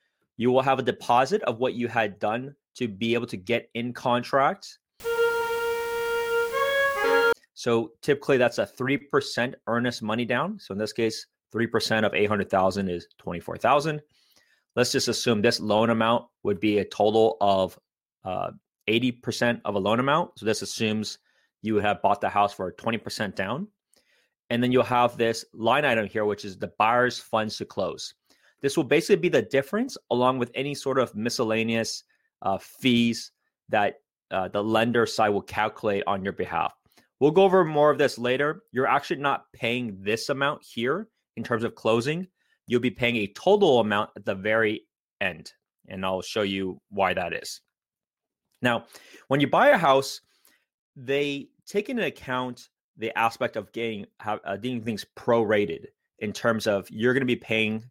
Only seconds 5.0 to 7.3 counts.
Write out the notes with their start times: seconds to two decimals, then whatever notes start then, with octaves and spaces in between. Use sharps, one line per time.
5.05 A#4
5.17 A#4
5.30 A#4
5.42 A#4
6.54 C#5
6.97 G#4
7.04 C#4 A#4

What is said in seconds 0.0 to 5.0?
You will have a deposit of what you had done to be able to get in contract.